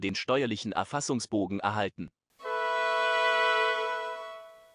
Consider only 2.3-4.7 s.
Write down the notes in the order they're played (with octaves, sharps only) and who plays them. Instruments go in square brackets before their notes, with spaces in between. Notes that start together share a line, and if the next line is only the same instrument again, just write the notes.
[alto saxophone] A4 [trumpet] B4 [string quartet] E5 C#6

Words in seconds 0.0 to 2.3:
den steuerlichen Erfassungsbogen erhalten.